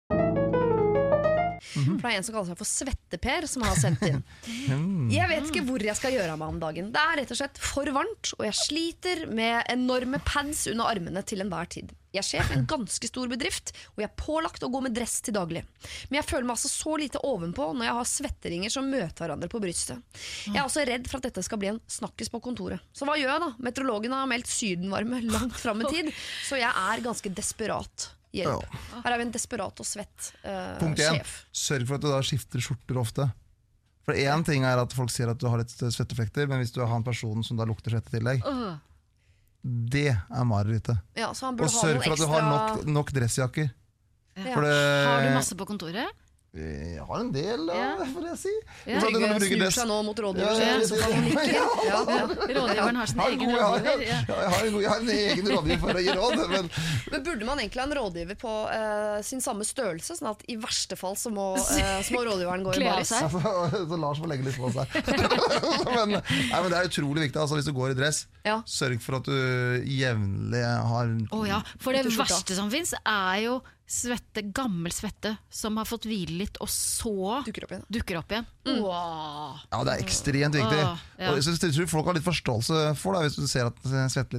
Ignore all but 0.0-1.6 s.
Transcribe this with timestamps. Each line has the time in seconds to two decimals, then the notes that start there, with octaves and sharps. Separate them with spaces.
0.10 B1 A2 E3 D#5
0.19 E5
0.36 C#5
0.53 B4
0.61 A#4
0.70 A4
0.78 G#4
0.95 C#5
1.12 D5
1.24 D#5
1.37 F5